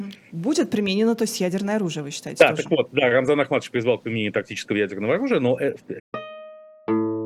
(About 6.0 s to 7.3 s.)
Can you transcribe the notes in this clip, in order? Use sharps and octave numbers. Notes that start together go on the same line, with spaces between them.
D#5
A2